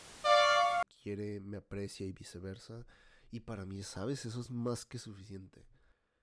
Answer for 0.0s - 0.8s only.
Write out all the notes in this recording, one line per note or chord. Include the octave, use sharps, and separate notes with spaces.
D5 F5 C#6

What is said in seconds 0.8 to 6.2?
quiere, me aprecia y viceversa. Y para mí, ¿sabes? Eso es más que suficiente.